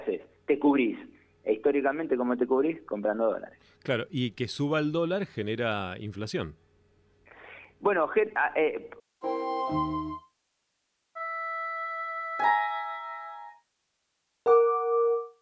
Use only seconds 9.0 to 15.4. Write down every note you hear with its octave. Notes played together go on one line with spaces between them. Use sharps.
C4 E4 A#4 G5 C6
D#2 D#4 E5
E5
G#5 A#5
A#4 F#5 D6